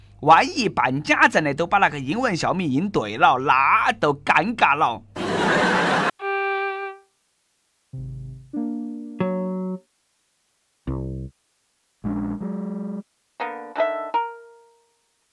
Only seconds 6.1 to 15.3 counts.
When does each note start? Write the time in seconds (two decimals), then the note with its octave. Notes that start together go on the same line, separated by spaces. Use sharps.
6.22 G4
7.93 G#1 C3
8.53 A#3 D4
9.20 F#3
10.87 C2
12.04 A#1 G#3 C#4 D4
12.40 F#3 G#3
13.40 D3 A#3 B3
13.75 D3 D#3 A4 E5
14.14 A#4